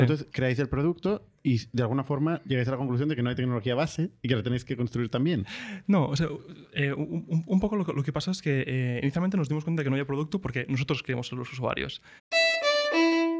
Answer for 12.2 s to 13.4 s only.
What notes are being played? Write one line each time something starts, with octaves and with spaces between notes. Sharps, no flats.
E5
D5
E4